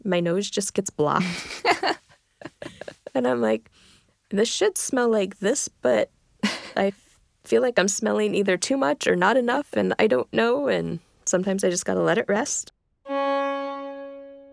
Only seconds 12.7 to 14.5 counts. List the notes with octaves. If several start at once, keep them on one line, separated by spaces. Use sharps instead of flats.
C#4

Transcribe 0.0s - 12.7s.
my nose just gets blocked. and I'm like, this should smell like this, but I feel like I'm smelling either too much or not enough, and I don't know. And sometimes I just got to let it rest,